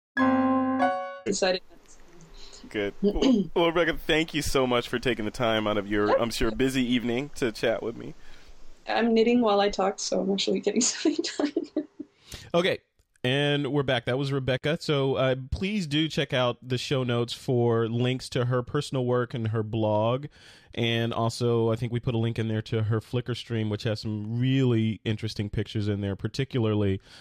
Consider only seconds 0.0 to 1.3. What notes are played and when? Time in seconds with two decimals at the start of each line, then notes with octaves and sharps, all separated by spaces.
0.17 G1 C4 C6 G#6
0.79 C#5 F#5